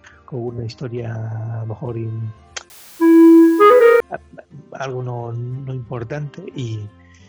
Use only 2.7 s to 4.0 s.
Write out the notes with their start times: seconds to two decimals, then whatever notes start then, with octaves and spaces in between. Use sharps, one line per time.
3.01 E4
3.60 G#4
3.70 B4
3.81 A#4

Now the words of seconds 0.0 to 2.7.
con una historia a lo mejor